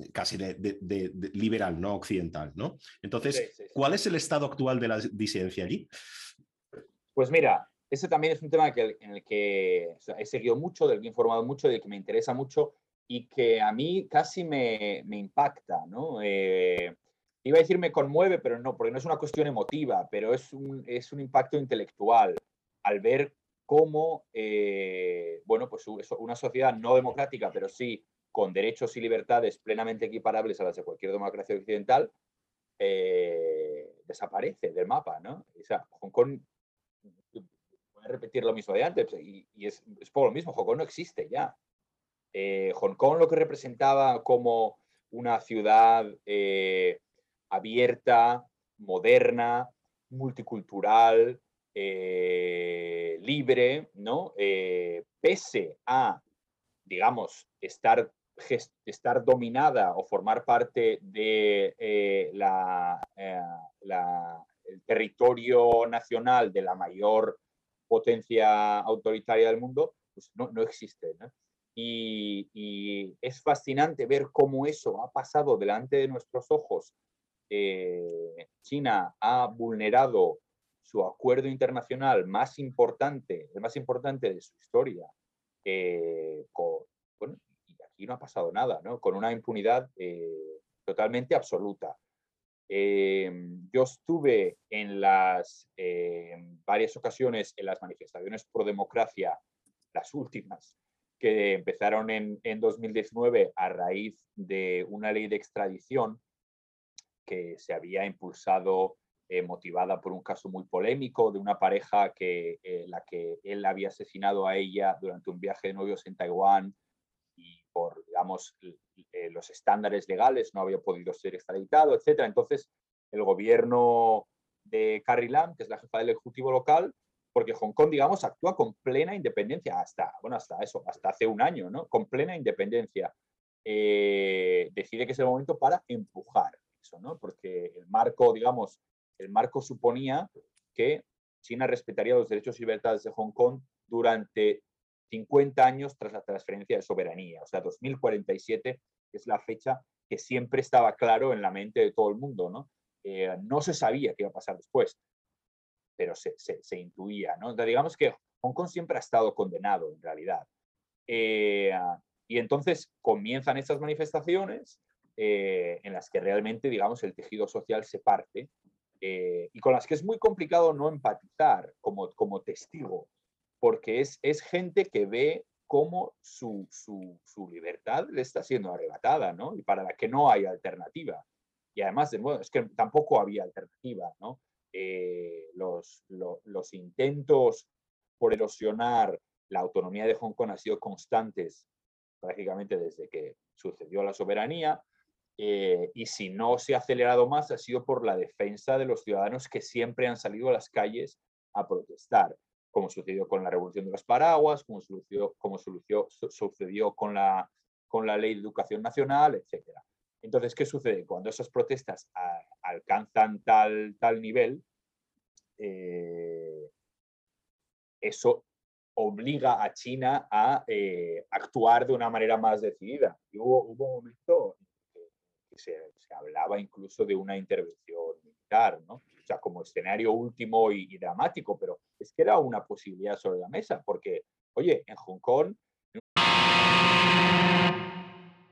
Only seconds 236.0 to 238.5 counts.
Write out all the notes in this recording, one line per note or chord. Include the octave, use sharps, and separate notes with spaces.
F3 F#3